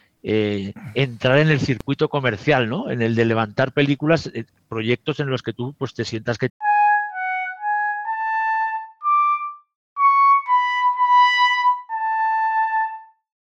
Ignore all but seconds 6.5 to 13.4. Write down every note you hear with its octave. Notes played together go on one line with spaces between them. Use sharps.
G#5
F#5
G#5
A5
D6
C#6
B5
B5
A5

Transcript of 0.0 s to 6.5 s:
eh, entrar en el circuito comercial, ¿no? En el de levantar películas, eh, proyectos en los que tú pues te sientas que